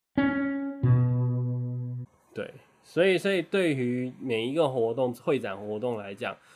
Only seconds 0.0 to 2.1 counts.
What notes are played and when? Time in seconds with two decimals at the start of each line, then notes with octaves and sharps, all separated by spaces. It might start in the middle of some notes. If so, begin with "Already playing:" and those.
0.18 C#4
0.83 B2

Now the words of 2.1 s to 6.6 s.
对。所以，所以对于每一个活动、会展活动来讲，